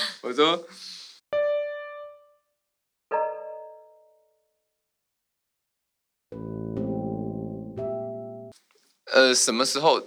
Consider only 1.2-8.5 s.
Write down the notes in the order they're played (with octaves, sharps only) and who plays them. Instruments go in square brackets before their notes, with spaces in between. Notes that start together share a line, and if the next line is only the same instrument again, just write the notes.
[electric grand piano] D5
[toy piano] A4 B4 D5 D#5 A#5
[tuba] A1 [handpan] B4
[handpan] G#3 C4 G4
A#2 G4 E5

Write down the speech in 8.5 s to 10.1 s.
呃，什么时候？